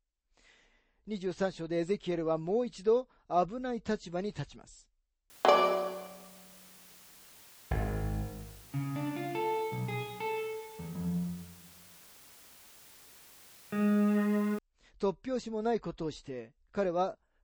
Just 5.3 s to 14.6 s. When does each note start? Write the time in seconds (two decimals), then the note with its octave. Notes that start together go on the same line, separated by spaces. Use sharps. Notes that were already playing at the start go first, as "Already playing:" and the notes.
5.45 F#3 D5
7.71 G#1
8.74 C#3
8.96 D4
9.16 F4
9.35 A4
9.72 B1
9.88 G#4
10.20 A4
10.79 E2
10.95 F2
13.72 G#3